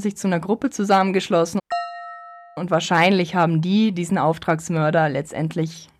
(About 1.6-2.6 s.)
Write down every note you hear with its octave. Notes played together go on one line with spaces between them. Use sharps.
F5 E6 A#6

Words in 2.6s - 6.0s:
und wahrscheinlich haben die diesen Auftragsmörder letztendlich